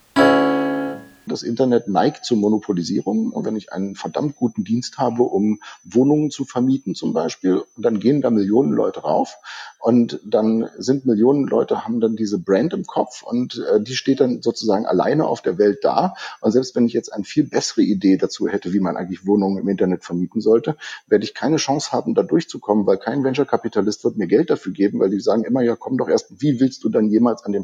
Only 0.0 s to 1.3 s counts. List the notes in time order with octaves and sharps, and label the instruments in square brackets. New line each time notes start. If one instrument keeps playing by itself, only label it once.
[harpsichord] D2 E4 [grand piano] C#4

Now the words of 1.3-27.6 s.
Das Internet neigt zur Monopolisierung. Und wenn ich einen verdammt guten Dienst habe, um Wohnungen zu vermieten zum Beispiel, dann gehen da Millionen Leute rauf und dann sind Millionen Leute, haben dann diese Brand im Kopf und äh, die steht dann sozusagen alleine auf der Welt da. Und selbst wenn ich jetzt eine viel bessere Idee dazu hätte, wie man eigentlich Wohnungen im Internet vermieten sollte, werde ich keine Chance haben, da durchzukommen, weil kein Venture-Kapitalist wird mir Geld dafür geben, weil die sagen immer, ja, komm doch erst, wie willst du dann jemals an dem